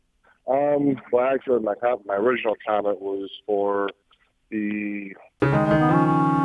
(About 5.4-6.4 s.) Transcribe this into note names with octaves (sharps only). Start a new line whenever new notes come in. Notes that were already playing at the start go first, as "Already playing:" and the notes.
C#3
D#3 G#3
G#3
D#3
B3
F3 C#4
C#4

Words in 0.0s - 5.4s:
Um, well, actually, my my original comment was for the